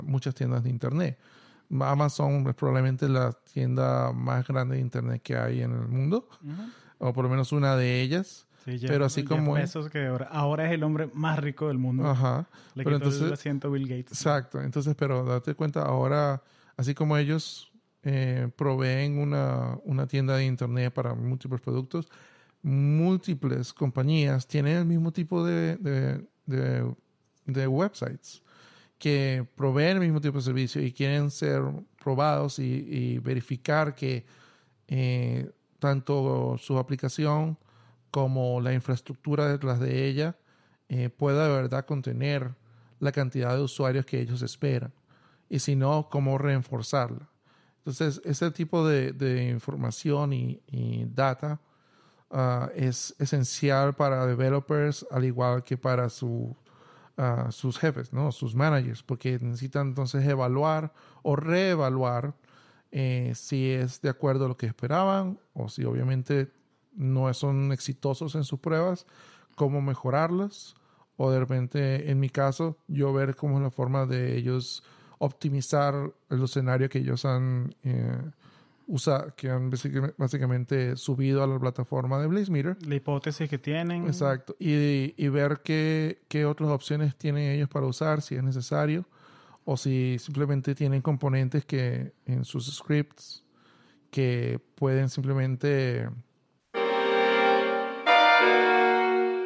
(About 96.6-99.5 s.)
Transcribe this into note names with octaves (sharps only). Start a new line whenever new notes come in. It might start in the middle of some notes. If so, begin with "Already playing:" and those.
G3 A#3 C4 C#4 G4 A#4
D#4 B4 D5 F5
A#3 F#4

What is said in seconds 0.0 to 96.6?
muchas tiendas de internet. Amazon es probablemente la tienda más grande de internet que hay en el mundo, uh -huh. o por lo menos una de ellas. Sí, Jeff, pero así Jeff como Bezos, que ahora, ahora, es el hombre más rico del mundo. Ajá. Le pero quitó entonces, el asiento Bill Gates. Exacto. Entonces, pero date cuenta, ahora, así como ellos eh, proveen una, una tienda de internet para múltiples productos, múltiples compañías tienen el mismo tipo de, de, de, de websites que proveen el mismo tipo de servicio y quieren ser probados y, y verificar que eh, tanto su aplicación como la infraestructura detrás de ella eh, pueda de verdad contener la cantidad de usuarios que ellos esperan. Y si no, cómo reforzarla. Entonces, ese tipo de, información y, data ah, es esencial para developers, al igual que para su, ah, sus jefes, ¿no? sus managers, porque necesitan entonces evaluar o reevaluar eh, si es de acuerdo a lo que esperaban o si obviamente no son exitosos en sus pruebas, cómo mejorarlas o de repente, en mi caso, yo ver cómo es la forma de ellos optimizar el escenario que ellos han eh, usado, que han básicamente subido a la plataforma de Blazemeter. La hipótesis que tienen. Exacto. Y, y ver qué, qué otras opciones tienen ellos para usar, si es necesario, o si simplemente tienen componentes que en sus scripts que pueden simplemente